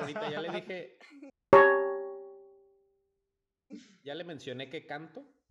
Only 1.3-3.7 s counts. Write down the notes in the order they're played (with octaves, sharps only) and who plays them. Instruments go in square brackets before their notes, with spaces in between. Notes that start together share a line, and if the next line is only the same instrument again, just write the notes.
[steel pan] G4 C#5 A5 A#5